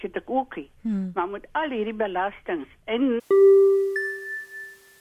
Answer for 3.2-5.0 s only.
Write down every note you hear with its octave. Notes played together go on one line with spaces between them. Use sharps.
G4
A6